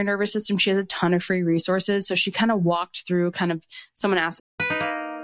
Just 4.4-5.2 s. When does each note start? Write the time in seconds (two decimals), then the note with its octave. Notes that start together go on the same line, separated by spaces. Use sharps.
4.60 B4
4.70 D#4
4.81 A#3